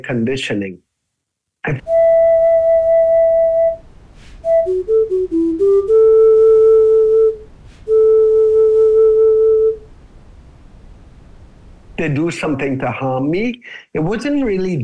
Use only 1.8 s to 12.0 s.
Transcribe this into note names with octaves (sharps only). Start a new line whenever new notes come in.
E5
E5
F#4
A4
F#4
E4
G4
A4
A4